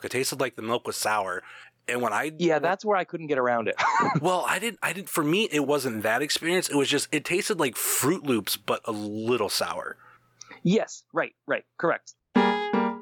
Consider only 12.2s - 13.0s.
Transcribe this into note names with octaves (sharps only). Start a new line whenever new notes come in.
G3 A#3 G#4
G3 A#3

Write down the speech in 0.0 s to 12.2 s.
It tasted like the milk was sour. And when I Yeah, that's where I couldn't get around it. well, I didn't. I didn't. For me, it wasn't that experience. It was just it tasted like Fruit Loops, but a little sour. yes, right, right, correct.